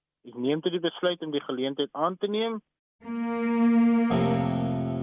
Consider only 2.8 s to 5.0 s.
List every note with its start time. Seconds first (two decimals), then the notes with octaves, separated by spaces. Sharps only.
3.02 A#3
4.10 F2 A2 C3